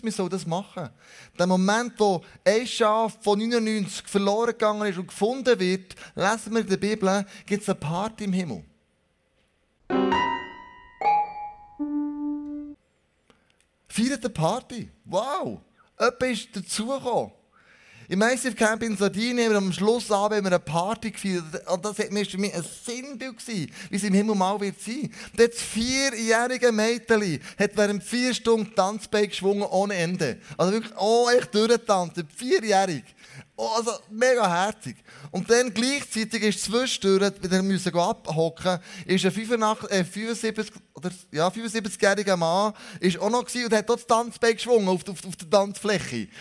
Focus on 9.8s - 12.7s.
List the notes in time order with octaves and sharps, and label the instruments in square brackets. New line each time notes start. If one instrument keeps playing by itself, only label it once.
[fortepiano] G3 C4 F#4
A#5 B5
[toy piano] G5 G#5
[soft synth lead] D4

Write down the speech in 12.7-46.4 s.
Feiert eine Party. Wow! Jemand ist dazugekommen. Im ICF Camp in Sardinien haben wir am Schluss haben wir eine Party gefeiert. Und das war für mich ein Sinnbild, gewesen, wie es im Himmel mal wird sein. Das vierjährige Mädchen hat während vier Stunden Tanzbein geschwungen ohne Ende. Also wirklich, oh, echt durchgetanzt. Vierjährig. Oh, also mega herzig. Und dann gleichzeitig ist zwischendurch, wir müssen abhocken, ist ein 85, äh, 75, oder, ja, 75-jähriger Mann ist auch noch gewesen und hat dort das Tanzbein geschwungen auf, auf, auf der Tanzfläche.